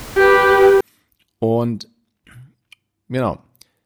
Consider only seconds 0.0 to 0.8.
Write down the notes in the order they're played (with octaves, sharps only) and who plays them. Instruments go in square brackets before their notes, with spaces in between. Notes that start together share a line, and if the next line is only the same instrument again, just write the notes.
[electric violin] G4 B4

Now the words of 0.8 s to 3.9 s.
Und genau,